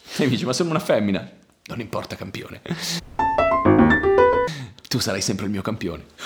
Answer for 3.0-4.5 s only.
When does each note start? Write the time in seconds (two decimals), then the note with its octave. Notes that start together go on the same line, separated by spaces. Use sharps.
3.19 A5
3.38 E5
3.51 C6
3.65 G#1
3.79 D#2
3.90 A6
4.03 G4
4.18 B4
4.33 B4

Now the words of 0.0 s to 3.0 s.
E mi dice: Ma sono una femmina. Non importa, campione.